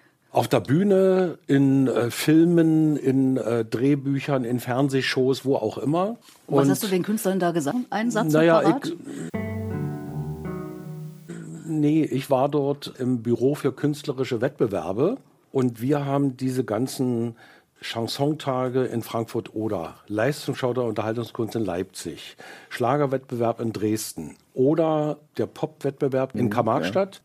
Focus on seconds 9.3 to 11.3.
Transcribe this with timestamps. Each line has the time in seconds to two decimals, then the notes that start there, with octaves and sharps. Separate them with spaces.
9.34 G2 A3
9.70 D3 F#3
10.08 D#2
10.45 D#3 F#3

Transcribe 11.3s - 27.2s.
Nee, ich war dort im Büro für künstlerische Wettbewerbe und wir haben diese ganzen Chansontage in Frankfurt oder Leistungsschau der Unterhaltungskunst in Leipzig, Schlagerwettbewerb in Dresden oder der Popwettbewerb in Karl-Marx-Stadt.